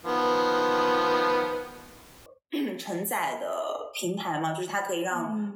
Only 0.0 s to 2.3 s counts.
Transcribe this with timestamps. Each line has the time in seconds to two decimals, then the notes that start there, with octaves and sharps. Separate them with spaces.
0.05 D#3 F3 B3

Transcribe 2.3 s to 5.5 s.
承载的平台嘛，就是它可以让，